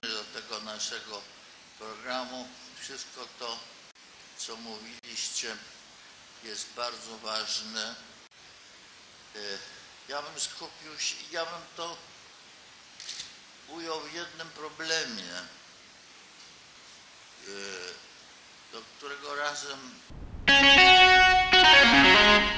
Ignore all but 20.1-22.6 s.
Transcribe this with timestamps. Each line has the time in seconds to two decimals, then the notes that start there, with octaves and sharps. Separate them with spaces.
20.49 C#4
20.63 C#4
20.78 F#4
21.53 F#4
21.64 D#4
21.73 C#4
21.83 A#3
21.93 C#3
22.05 F#3
22.14 G#3